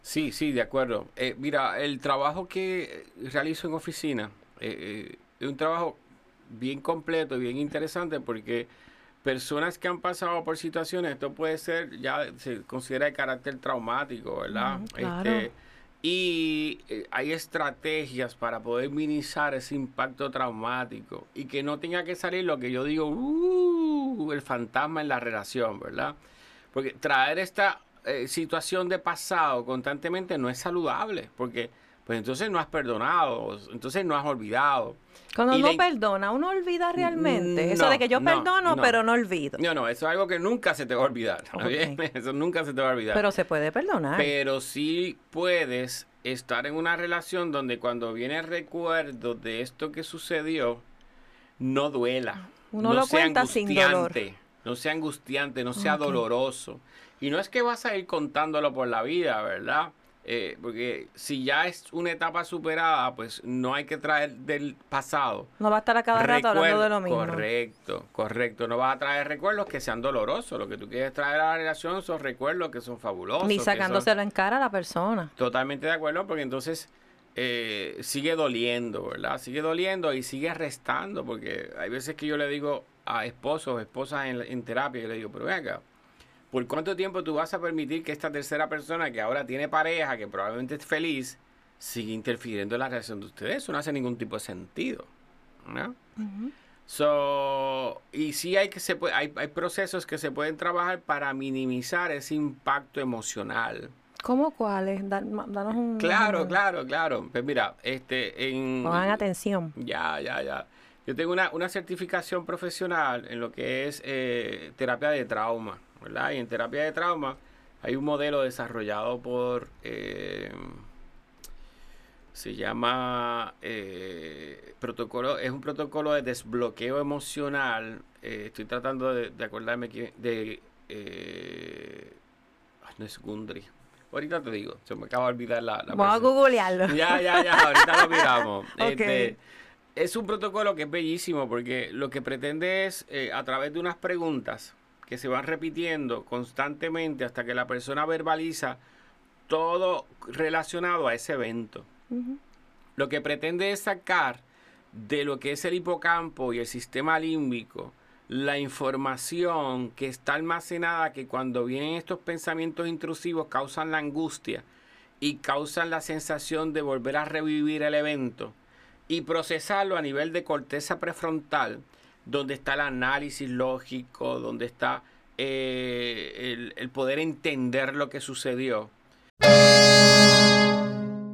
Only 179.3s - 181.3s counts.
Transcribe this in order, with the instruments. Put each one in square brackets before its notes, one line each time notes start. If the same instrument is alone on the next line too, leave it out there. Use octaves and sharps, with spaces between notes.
[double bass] C3 G#3 [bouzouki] D4 F5 [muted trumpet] G#4